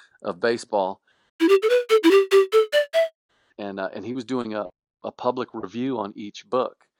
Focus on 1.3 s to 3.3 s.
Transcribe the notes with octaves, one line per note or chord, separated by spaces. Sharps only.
E4
G4
A4
B4
A4
E4
G4
G4
A4
D5
E5